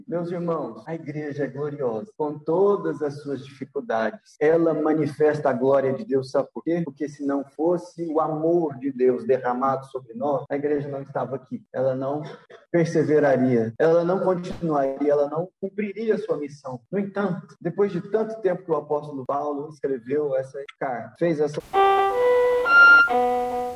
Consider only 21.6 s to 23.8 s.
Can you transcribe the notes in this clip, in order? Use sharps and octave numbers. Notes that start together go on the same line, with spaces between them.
G4
B4
F6
B3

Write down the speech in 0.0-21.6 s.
Meus irmãos, a igreja é gloriosa, com todas as suas dificuldades. Ela manifesta a glória de Deus, sabe por quê? Porque se não fosse o amor de Deus derramado sobre nós, a igreja não estava aqui. Ela não perseveraria, ela não continuaria, ela não cumpriria sua missão. No entanto, depois de tanto tempo que o apóstolo Paulo escreveu essa carta, fez essa